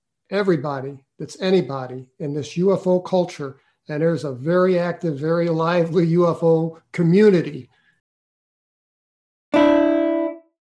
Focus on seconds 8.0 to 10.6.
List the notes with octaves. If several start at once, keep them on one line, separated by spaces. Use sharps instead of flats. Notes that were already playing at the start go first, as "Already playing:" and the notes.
D4 E4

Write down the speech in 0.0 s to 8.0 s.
everybody that's anybody in this UFO culture, and there's a very active, very lively UFO community